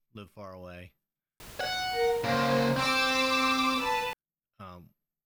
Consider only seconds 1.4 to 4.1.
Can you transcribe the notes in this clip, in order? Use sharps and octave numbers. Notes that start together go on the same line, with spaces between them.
F#5
A#4
C#3 A#3 C5
C4 C6 D6 E6
B4 A5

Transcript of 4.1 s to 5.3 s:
Um,